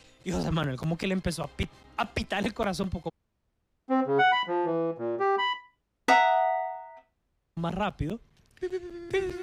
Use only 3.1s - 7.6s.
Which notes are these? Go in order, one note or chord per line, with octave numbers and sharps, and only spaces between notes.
C4
C#3
F#5
B5
F3
E3
A#2
G4
B5
E5 F#5 A#5 D#6